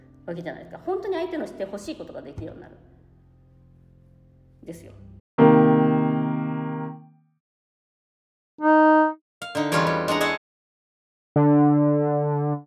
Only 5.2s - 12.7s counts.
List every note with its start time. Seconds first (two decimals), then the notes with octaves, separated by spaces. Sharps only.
5.38 C3 D#3 A#3
8.61 D#4
9.42 F5
9.55 D3 D#4
9.72 E2 G3 C#4 F4 B4 C#5
9.87 G3
10.08 G#3 D4 F#5 A#5
10.21 G#4 C#5 D#5 E5 F#5 A5
11.36 D3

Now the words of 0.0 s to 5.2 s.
わけじゃないですか。本当に相手のしてほしいことができるようになる。ですよ。